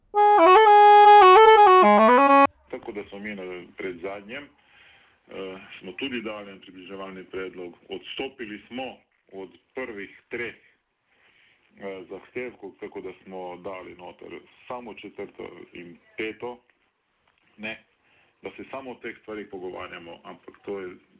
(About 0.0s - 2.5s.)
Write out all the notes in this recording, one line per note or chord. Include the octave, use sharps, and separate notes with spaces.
G#4
E4
F#4
A4
G#4
G#4
F#4
A4
A4
G#4
F#4
G#3
A3
B3
C#4
C#4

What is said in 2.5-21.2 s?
Tako da smo mi pred zadnjem, uh, smo tudi dali en približevalni predlog, odstopili smo od prvih treh uh, zahtevkov, tako da smo dali noter samo četrto in peto. Ne, da se samo o teh stvarih pogovarjamo, ampak to je,